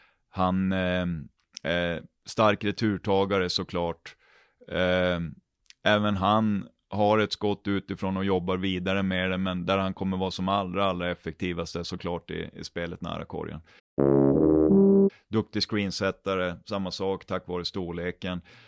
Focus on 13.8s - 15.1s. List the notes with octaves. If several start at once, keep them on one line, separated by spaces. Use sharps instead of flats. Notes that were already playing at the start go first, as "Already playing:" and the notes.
C#2
D#2
G3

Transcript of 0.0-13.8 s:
Han eh, eh stark returtagare såklart. Eh, även han har ett skott utifrån och jobbar vidare med det, men där han kommer vara som allra, allra effektivast är såklart i, i spelet nära korgen.